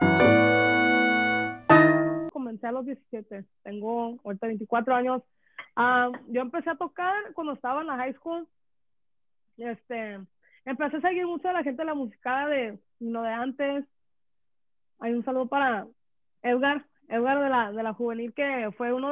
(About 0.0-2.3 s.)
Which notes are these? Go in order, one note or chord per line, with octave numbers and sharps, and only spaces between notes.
F#2 E3 F#5
A2 B3 D5
D#3 E4 D#5 A5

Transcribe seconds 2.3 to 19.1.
comencé a los 17. Tengo ahorita 24 años. Ah, yo empecé a tocar cuando estaba en la high school. Este, empecé a seguir mucho a la gente de la música de lo de antes. Hay un saludo para Edgar, Edgar de la, de la juvenil, que fue uno